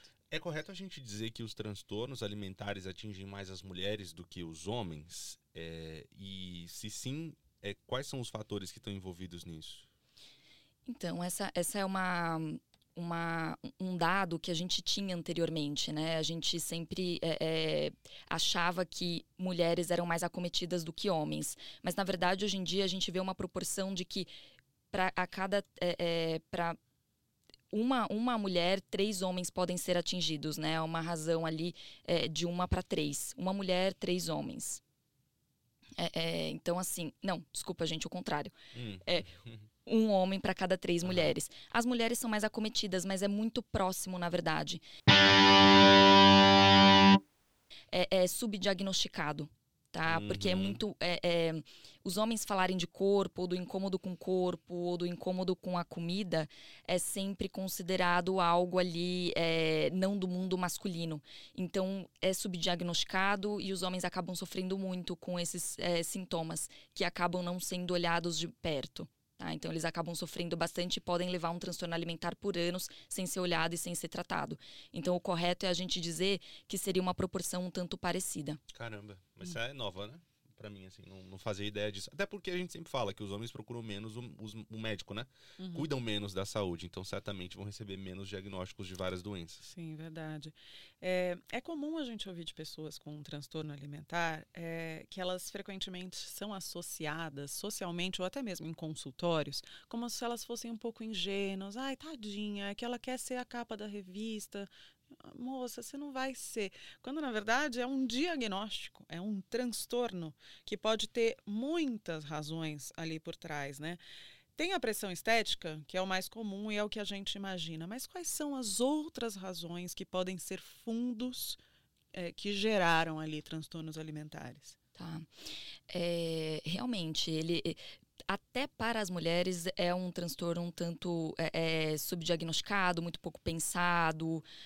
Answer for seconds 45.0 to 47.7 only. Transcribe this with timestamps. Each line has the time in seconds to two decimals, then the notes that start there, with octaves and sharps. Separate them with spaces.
45.08 G3 D4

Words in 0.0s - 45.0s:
É correto a gente dizer que os transtornos alimentares atingem mais as mulheres do que os homens? É, e se sim, é, quais são os fatores que estão envolvidos nisso? Então, essa, essa é uma, uma, um dado que a gente tinha anteriormente, né? A gente sempre é, é, achava que mulheres eram mais acometidas do que homens. Mas, na verdade, hoje em dia, a gente vê uma proporção de que para a cada. É, é para uma, uma mulher, três homens podem ser atingidos, né? Uma razão ali é, de uma para três. Uma mulher, três homens. É, é, então, assim, não, desculpa, gente, o contrário. Hum. É, um homem para cada três uhum. mulheres. As mulheres são mais acometidas, mas é muito próximo, na verdade.